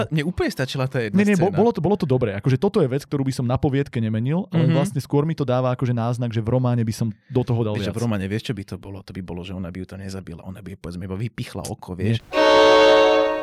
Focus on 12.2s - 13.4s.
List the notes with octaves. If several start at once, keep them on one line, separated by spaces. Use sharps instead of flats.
D#4 F#4 A4 C#5 D#5